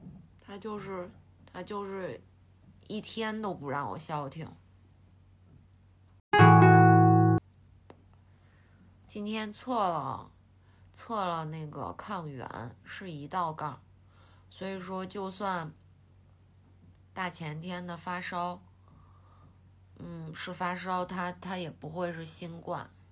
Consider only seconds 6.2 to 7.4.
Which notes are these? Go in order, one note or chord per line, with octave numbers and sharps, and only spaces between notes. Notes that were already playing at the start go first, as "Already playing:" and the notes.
G#4
A2 E3 F#4
F#4